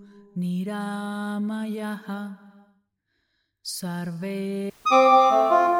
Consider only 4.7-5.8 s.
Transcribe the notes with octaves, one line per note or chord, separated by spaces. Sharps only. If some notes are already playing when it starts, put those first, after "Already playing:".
D#6
C4 D6
C4
A3
F4